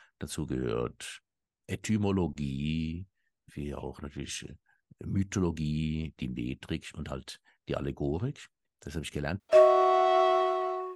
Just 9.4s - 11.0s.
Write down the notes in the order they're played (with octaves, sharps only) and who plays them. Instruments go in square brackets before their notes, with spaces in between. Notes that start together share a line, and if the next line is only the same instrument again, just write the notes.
[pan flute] F#4 [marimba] D#5 [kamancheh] E5 F#5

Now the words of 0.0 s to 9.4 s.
dazu gehört Etymologie, wie auch natürlich äh, Mythologie, die Metrik und halt die Allegorik. Das habe ich gelernt